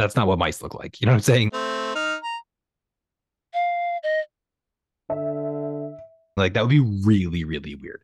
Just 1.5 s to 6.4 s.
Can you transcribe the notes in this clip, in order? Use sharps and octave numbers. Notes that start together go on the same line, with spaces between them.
A3 C4
D#4 F6
A#5
F5
D#5
D3 E5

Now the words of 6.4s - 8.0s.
Like that would be really really weird.